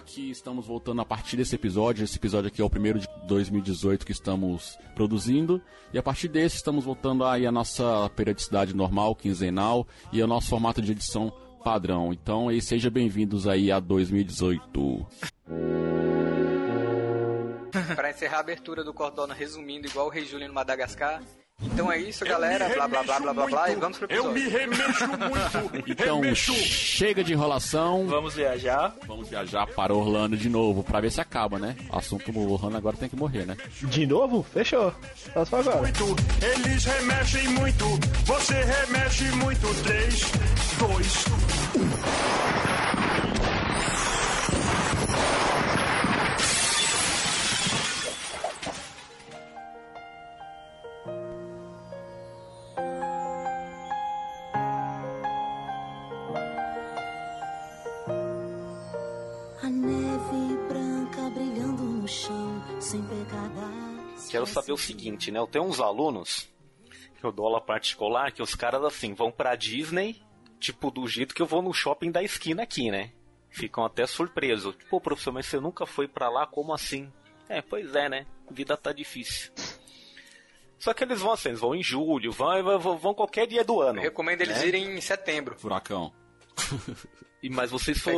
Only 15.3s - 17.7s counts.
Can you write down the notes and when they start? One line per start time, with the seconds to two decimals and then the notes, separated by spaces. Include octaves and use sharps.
15.48 E2 C#4 F#4
16.67 A#2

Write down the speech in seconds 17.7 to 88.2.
pra encerrar a abertura do Cordona resumindo igual o Rei Júlio no Madagascar. Então é isso, galera. Blá blá blá blá blá blá. E vamos pro episódio. Eu me remexo muito. então remexo. chega de enrolação. Vamos viajar. Vamos viajar para Orlando de novo pra ver se acaba, né? O assunto o Orlando agora tem que morrer, né? De novo? Fechou. Tá só pra agora. Eles remexem muito. Você remexe muito. 3, 2, 1. Quero saber o seguinte, né? Eu tenho uns alunos que eu dou aula particular que os caras assim vão pra Disney, tipo do jeito que eu vou no shopping da esquina aqui, né? Ficam até surpresos. Pô, professor, mas você nunca foi pra lá? Como assim? É, pois é, né? A vida tá difícil. Só que eles vão assim, eles vão em julho, vão, vão, vão qualquer dia do ano. Eu recomendo eles né? irem em setembro. Furacão. E, mas vocês foram.